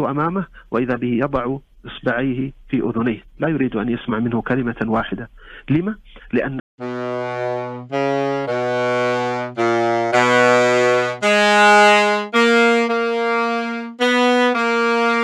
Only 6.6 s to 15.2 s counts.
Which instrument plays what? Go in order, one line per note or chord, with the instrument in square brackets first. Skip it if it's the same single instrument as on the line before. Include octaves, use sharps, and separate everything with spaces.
[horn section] B2
C#3
B2
A#2
B2
G#3
A#3
A#3
B3
A#3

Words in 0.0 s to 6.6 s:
أمامه وإذا به يضع إصبعيه في أذنيه. لا يريد أن يسمع منه كلمة واحدة. لما؟ لأن